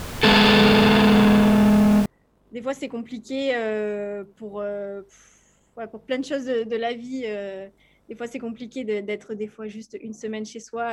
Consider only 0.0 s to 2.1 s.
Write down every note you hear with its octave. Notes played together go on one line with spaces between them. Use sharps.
G#3 B3 A4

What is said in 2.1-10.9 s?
des fois, c'est compliqué pour, pour plein de choses de la vie des fois, c'est compliqué d'être des fois juste une semaine chez soi.